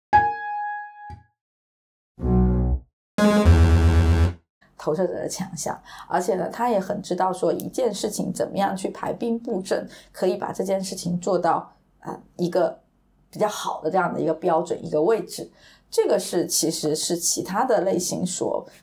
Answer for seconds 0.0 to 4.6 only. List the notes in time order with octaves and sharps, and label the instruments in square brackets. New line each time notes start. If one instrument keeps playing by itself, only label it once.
[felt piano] G#5
[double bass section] B1
[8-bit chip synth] G#3
E2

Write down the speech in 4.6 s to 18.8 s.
投射者的强项，而且呢，他也很知道说一件事情怎么样去排兵布阵，可以把这件事情做到啊、一个比较好的这样的一个标准一个位置。这个是其实是其他的类型所